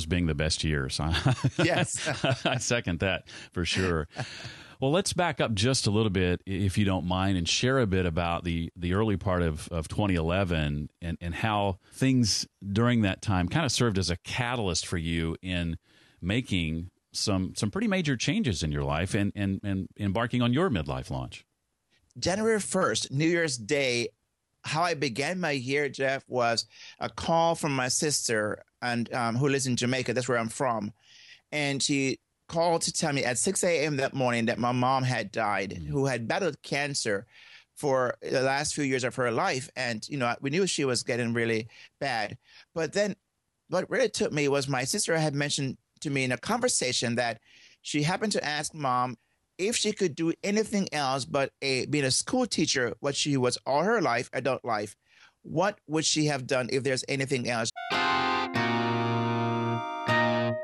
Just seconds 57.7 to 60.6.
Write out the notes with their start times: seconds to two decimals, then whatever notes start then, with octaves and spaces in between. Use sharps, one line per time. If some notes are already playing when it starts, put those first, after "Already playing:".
57.76 F5 F#5
57.92 C4 F4 G4 G#4 C5 F#5 A5
58.55 A#2 D#4 F#4 F5 D6
60.08 A#2 D#5 A#5